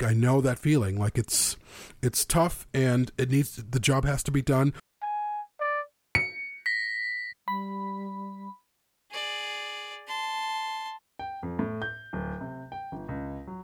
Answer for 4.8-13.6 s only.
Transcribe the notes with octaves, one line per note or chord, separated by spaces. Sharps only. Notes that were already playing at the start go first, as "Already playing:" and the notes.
G#5
D5
C#7
A#6 B6
G3 B5
G#4 D5
A5 C6
G5
F2
A2
G6
D1
C3
G5
G1
C#2
F#3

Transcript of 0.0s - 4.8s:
I know that feeling. Like it's it's tough, and it needs the job has to be done.